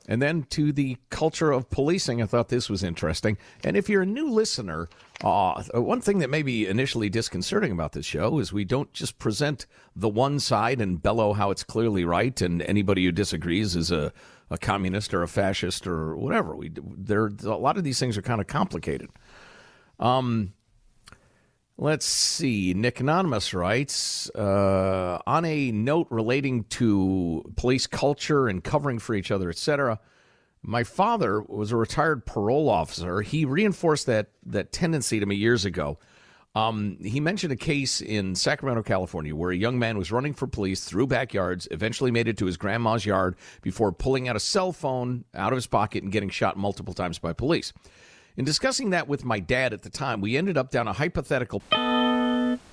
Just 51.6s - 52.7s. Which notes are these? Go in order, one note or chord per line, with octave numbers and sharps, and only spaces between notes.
B3 A4 D#5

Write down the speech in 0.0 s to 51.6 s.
And then to the culture of policing, I thought this was interesting. And if you're a new listener, uh, one thing that may be initially disconcerting about this show is we don't just present the one side and bellow how it's clearly right, and anybody who disagrees is a, a communist or a fascist or whatever. We there a lot of these things are kind of complicated. Um, Let's see. Nick Anonymous writes uh, on a note relating to police culture and covering for each other, etc. My father was a retired parole officer. He reinforced that that tendency to me years ago. Um, he mentioned a case in Sacramento, California, where a young man was running for police through backyards, eventually made it to his grandma's yard before pulling out a cell phone out of his pocket and getting shot multiple times by police. In discussing that with my dad at the time, we ended up down a hypothetical